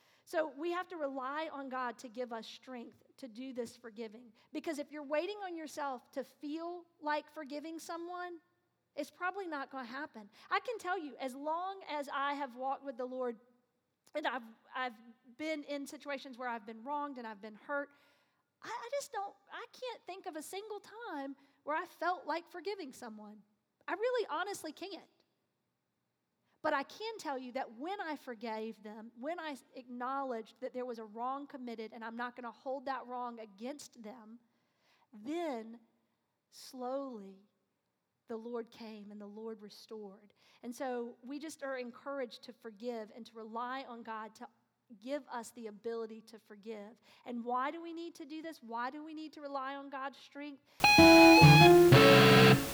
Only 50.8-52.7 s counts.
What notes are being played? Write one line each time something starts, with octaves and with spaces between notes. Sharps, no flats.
G#5
E4 F#4
D3 E3
F4
C2 C#4 A4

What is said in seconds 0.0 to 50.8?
So we have to rely on God to give us strength to do this forgiving. Because if you're waiting on yourself to feel like forgiving someone, it's probably not going to happen. I can tell you, as long as I have walked with the Lord and I've, I've been in situations where I've been wronged and I've been hurt, I, I just don't, I can't think of a single time where I felt like forgiving someone. I really honestly can't. But I can tell you that when I forgave them, when I acknowledged that there was a wrong committed and I'm not going to hold that wrong against them, then slowly the Lord came and the Lord restored. And so we just are encouraged to forgive and to rely on God to give us the ability to forgive. And why do we need to do this? Why do we need to rely on God's strength?